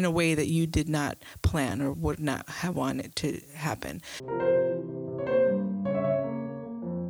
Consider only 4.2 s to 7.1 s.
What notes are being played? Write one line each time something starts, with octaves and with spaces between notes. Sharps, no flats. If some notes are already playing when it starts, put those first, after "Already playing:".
Already playing: C3
F3 A#4
C5
C3
E3
C3
C3
C#5
A#3 C5
G2
G2
C#3 C#5
E5
C#3 C#5
A#3
A#3
A#3
F2